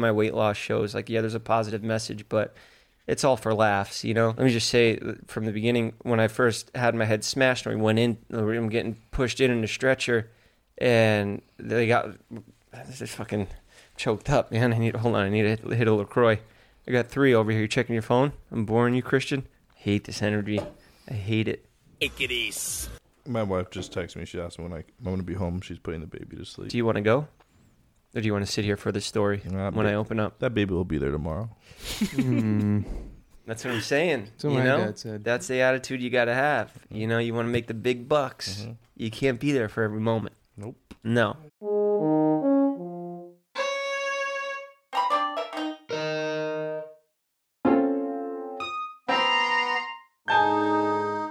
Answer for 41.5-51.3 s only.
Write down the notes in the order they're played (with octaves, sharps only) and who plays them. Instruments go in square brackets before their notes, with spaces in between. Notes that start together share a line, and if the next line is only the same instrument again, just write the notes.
[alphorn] G#3
D#3
C#4
F3
[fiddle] C#5
[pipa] C4 A#5 B5
C4 D4 D5
A#4 E5
D#3 D#4
[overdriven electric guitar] A#4 D#5
[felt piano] C4 [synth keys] C#4 F4 A4
[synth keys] D#6
[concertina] B3 [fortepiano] C4 [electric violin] A#5 C6
[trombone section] G#2 D3 G#3 [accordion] D#4 [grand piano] G#5 A5 G6